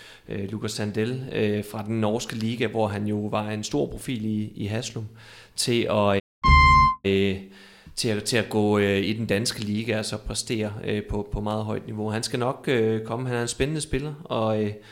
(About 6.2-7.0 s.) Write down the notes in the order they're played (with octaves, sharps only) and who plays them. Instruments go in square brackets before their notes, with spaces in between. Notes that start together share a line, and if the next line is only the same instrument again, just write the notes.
[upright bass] F1 D2 [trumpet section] C6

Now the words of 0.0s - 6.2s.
øh Lukas Sandel øh, fra den norske liga, hvor han jo var en stor profil i, i Haslum, til at...